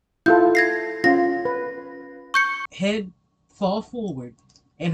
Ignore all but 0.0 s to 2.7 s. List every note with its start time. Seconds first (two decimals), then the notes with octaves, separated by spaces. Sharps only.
0.26 E4 F4 A4 G6
0.55 G#6 A#6 C7
1.04 C#4 F4 A#6
1.45 B4
2.34 C#6 G6 C#7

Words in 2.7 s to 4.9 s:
head fall forward and